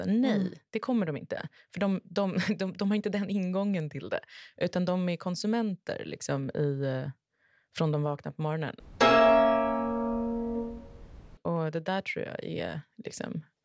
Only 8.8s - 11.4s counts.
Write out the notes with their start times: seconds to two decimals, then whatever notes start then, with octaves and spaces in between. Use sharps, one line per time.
9.01 A#3 C#4 E5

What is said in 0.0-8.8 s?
Så, nej, mm. det kommer de inte. För de, de, de, de, har inte den ingången till det. Utan de är konsumenter liksom, i, eh, från de vaknar på morgonen.